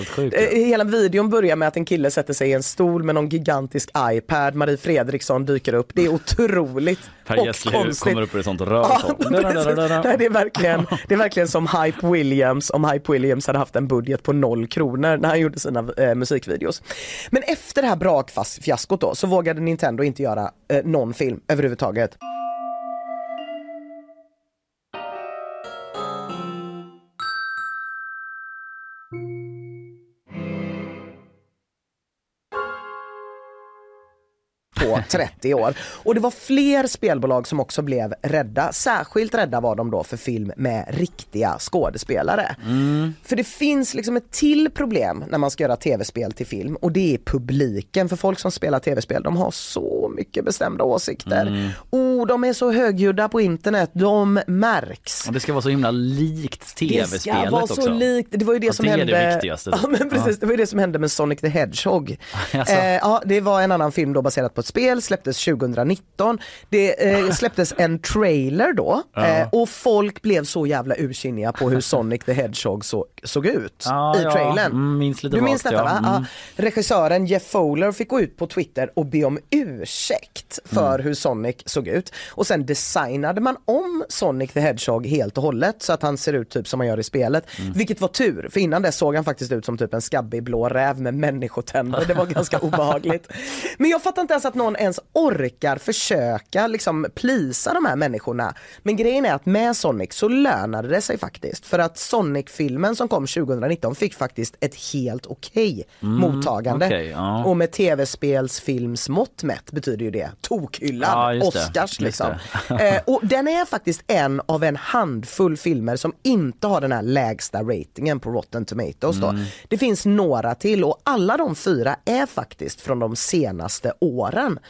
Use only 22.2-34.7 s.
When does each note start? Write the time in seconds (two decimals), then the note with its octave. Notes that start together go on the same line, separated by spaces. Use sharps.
22.21 C4 F5 D6
22.47 E5
23.38 D4
24.94 G4 D5 D#5 F5 A#5
25.12 F#4 G4 D#5 E5
25.64 A#4 C#5 E5 E6
25.94 C#3 G3 G#4 A4 C5 D5 F#5
26.29 F3 F#3 C4 F4 A#4 E6
27.20 E6 G6
27.57 E6
29.11 B2 F4 C#7
30.30 G2 C3 E3 G3 G#4 C5
32.52 G#4 C5 C#6 F6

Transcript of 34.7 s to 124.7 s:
på 30 år. Och det var fler spelbolag som också blev rädda. Särskilt rädda var de då för film med riktiga skådespelare. För det finns liksom ett till problem när man ska göra tv-spel till film och det är publiken. För folk som spelar tv-spel de har så mycket bestämda åsikter. Oh, de är så högljudda på internet, de märks. Och det ska vara så himla likt tv-spelet också. så likt, det var ju det Att som det hände. det viktigaste, Ja men precis, Ja. det var ju det som hände med Sonic the Hedgehog. Jaså? Eh, ja, det var en annan film då baserat på ett spel, släpptes 2019. Det eh, släpptes en trailer då Ja. eh, och folk blev så jävla ursinniga på hur Sonic the Hedgehog så, såg ut Ja, i ja. trailern. Mm, minns du minns detta ja. va? Mm. Ja. Regissören Jeff Fowler fick gå ut på Twitter och be om ursäkt för Mm. hur Sonic såg ut. Och sen designade man om Sonic the Hedgehog helt och hållet så att han ser ut typ som han gör i spelet. Mm. Vilket var tur, för innan det såg han faktiskt ut som typ en skabbig blå räv med människotänder. Det var ganska obehagligt. Men jag fattar inte ens att någon ens orkar försöka liksom plisa de här människorna. Men grejen är att med Sonic så lönade det sig faktiskt. För att Sonic-filmen som kom 2019 fick faktiskt ett helt okej mottagande. okej, ja. Och med tv-spelsfilms mått mätt betyder ju det tokhyllad, Ja, det. Oscars liksom. det. eh, och den är faktiskt en av en handfull filmer som inte har den här lägsta ratingen på Rotten Tomatoes då. Mm. Det finns några till och alla de fyra är faktiskt från de senaste åren.